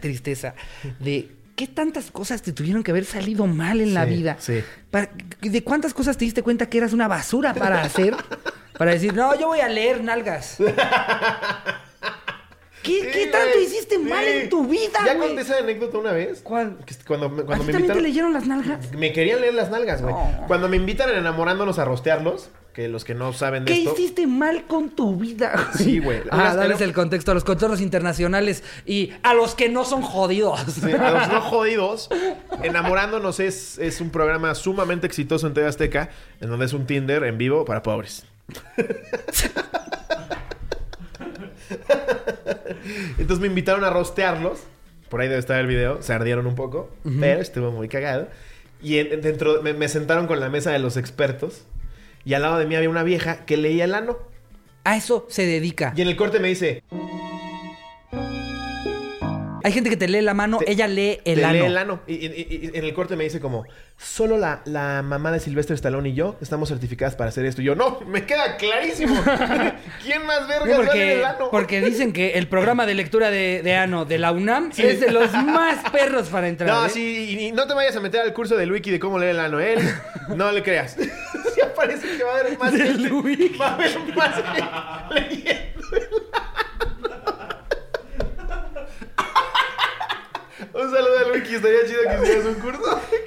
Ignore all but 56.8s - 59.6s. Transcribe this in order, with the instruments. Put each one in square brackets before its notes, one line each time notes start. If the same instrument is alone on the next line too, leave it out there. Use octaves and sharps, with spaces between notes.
[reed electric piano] F3 F#3 D#4 [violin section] E5 A#5 C#6
[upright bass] A#1 A#2 [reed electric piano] B3 C#4 [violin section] G5 D#6 G#6
[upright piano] G#4
[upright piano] G#1 [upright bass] G2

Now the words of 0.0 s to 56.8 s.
tristeza de qué tantas cosas te tuvieron que haber salido mal en la vida. sí. Para- ¿De cuántas cosas te diste cuenta que eras una basura para hacer? para decir, no, yo voy a leer nalgas. ¿Qué, Sí, qué tanto güey. hiciste mal en tu vida, ¿Ya güey? conté esa anécdota una vez? ¿Cuál? Cuando, me- ¿A cuando ti me también te invitaron... leyeron las nalgas? Me querían leer las nalgas, güey. No. Cuando me invitan en enamorándonos a rostearlos, que los que no saben de ¿Qué esto... hiciste mal con tu vida? Sí, güey. Ah, Unas- darles era- el contexto a los contornos internacionales y a los que no son jodidos. Sí, a los no jodidos, Enamorándonos es, es un programa sumamente exitoso en TV Azteca, en donde es un Tinder en vivo para pobres. Entonces me invitaron a rostearlos. Por ahí debe estar el video. Se ardieron un poco, pero estuvo muy cagado. Y en- dentro me, me sentaron con la mesa de los expertos. Y al lado de mí había una vieja que leía el ano. A eso se dedica. Y en el corte me dice...